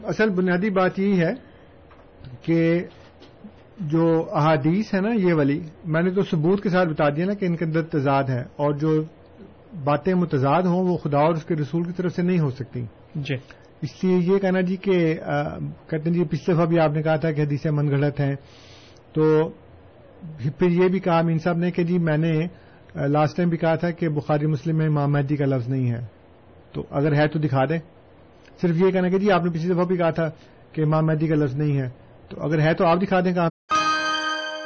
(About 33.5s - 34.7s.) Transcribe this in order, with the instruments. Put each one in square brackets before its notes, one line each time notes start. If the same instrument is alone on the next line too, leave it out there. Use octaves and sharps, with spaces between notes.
[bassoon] D#4 [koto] C5 G#5 [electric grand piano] D#6 [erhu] G6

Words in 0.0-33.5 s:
اصل بنیادی بات یہی ہے کہ جو احادیث ہے نا یہ والی میں نے تو ثبوت کے ساتھ بتا دیا نا کہ ان کے اندر تضاد ہے اور جو باتیں متضاد ہوں وہ خدا اور اس کے رسول کی طرف سے نہیں ہو سکتی۔ جی۔ اس لیے یہ کہنا جی کہ کہتے ہیں جی پچھلے دفعہ بھی آپ نے کہا تھا کہ حدیثیں من گھڑت ہیں۔ تو پھر یہ بھی کہا امین صاحب نے کہ جی میں نے لاسٹ ٹائم بھی کہا تھا کہ بخاری مسلم میں امام مہدی کا لفظ نہیں ہے۔ تو اگر ہے تو دکھا دیں۔ صرف یہ کہنا کہ جی آپ نے پچھلی دفعہ بھی کہا تھا کہ امام مہدی کا لفظ نہیں ہے۔ تو اگر ہے تو آپ دکھا دیں کہاں